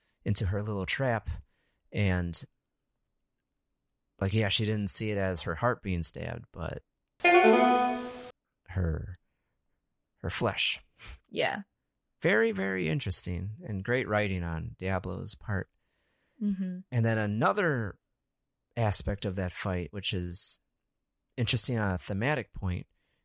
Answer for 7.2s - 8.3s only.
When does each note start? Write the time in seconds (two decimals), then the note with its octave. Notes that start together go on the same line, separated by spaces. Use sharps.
7.25 F4
7.34 F#4
7.43 A3
7.52 B3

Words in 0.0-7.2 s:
into her little trap and like yeah, she didn't see it as her heart being stabbed, but